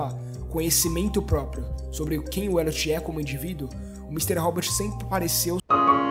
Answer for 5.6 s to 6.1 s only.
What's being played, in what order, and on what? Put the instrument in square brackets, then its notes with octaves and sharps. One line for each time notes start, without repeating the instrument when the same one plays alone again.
[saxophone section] A#2 G#3 C#4 [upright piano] D#6
[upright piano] C#6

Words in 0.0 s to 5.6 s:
a conhecimento próprio sobre quem o Elliot é como indivíduo, o Mr. Robot sempre pareceu